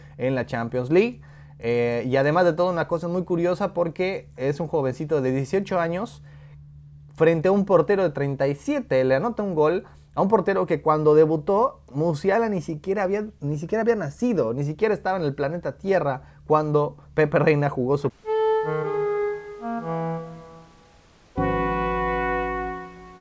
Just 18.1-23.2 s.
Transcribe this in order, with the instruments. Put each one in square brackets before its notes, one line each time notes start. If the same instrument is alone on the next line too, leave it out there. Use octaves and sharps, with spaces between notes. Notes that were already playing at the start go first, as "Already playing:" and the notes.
[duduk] A4
D#3
G#4
A#3
E3
[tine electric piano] G#1 [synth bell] F3 C#4 [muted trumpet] F#4 [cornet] B4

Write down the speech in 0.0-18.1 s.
en la Champions League. Eh, y además de todo, una cosa muy curiosa porque es un jovencito de 18 años frente a un portero de 37. Le anota un gol a un portero que cuando debutó, Musiala ni siquiera había, ni siquiera había nacido, ni siquiera estaba en el planeta Tierra cuando Pepe Reina jugó su